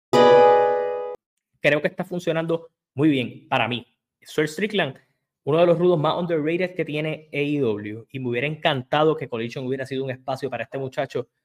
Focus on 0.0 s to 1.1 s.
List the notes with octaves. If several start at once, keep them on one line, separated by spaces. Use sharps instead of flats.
G#4 B4 D5 D#5